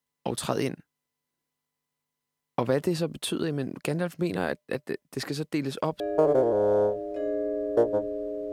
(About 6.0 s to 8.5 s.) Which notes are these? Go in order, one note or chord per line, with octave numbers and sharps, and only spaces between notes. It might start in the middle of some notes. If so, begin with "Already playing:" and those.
Already playing: D#4 G#4 D5 F5
D#3
D3
C3
A#2
G#2
D4 G#4 C5 D#5
A#2
G#2